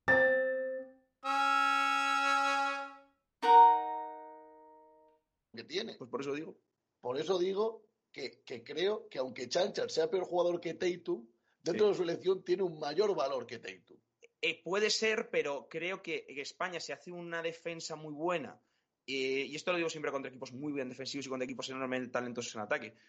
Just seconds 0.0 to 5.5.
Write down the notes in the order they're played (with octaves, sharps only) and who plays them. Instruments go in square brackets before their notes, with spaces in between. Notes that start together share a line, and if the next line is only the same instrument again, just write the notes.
[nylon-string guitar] C4 [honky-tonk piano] A6
[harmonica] C#4 E6
[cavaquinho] D#4 A#4 F#5 A#5